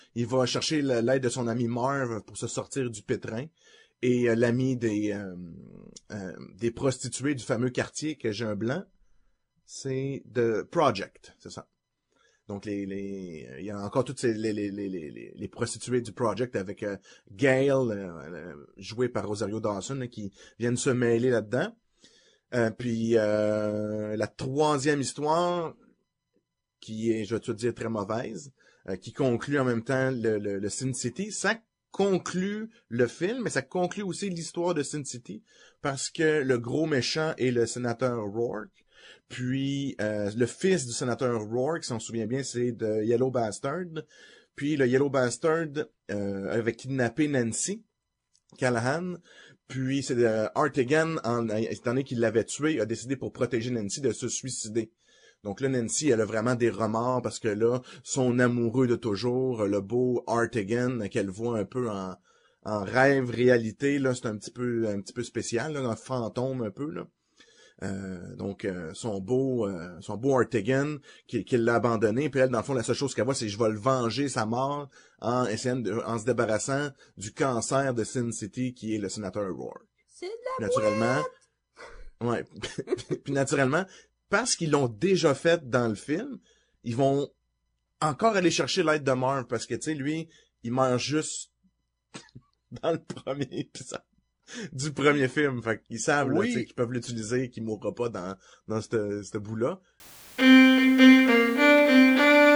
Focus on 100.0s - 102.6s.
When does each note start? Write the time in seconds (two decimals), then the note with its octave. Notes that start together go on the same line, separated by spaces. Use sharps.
100.38 C4
100.98 C4
101.27 A#3
101.57 D4
101.87 C4
102.17 D4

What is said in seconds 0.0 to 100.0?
Il va chercher l'aide de son ami Marv pour se sortir du pétrin et euh, l'ami des euh, euh, des prostituées du fameux quartier que j'ai un blanc, c'est The Project, c'est ça. Donc les les il y a encore toutes ces les les les les, prostituées du Project avec euh, Gail euh, euh, jouée par Rosario Dawson là, qui viennent se mêler là-dedans. Euh, puis euh, la troisième histoire qui est, je vais te dire, très mauvaise, euh, qui conclut en même temps le, le, le Sin City. Ça conclut le film, mais ça conclut aussi l'histoire de Sin City, parce que le gros méchant est le sénateur Rourke. Puis euh, le fils du sénateur Rourke, si on se souvient bien, c'est de Yellow Bastard. Puis le Yellow Bastard euh, avait kidnappé Nancy. Callahan, puis c'est euh, Artigan, en, étant donné qu'il l'avait tué, a décidé pour protéger Nancy de se suicider. Donc là, Nancy, elle a vraiment des remords parce que là, son amoureux de toujours, le beau Artigan, qu'elle voit un peu en, en rêve, réalité, là, c'est un petit peu, un petit peu spécial, là, un fantôme un peu, là. Euh, donc euh, son beau euh, son beau Artigan qui, qui l'a abandonné puis elle dans le fond la seule chose qu'elle voit c'est je vais le venger sa mort en essayant de- en se débarrassant du cancer de Sin City qui est le sénateur Rourke. C'est de naturellement ouais. Puis naturellement parce qu'ils l'ont déjà fait dans le film ils vont encore aller chercher l'aide de Marv parce que tu sais lui il meurt juste dans le premier épisode du premier film. Fait qu'ils savent Oui. tu sais, qu'ils peuvent l'utiliser qu'il mourra pas dans dans ce ce bout là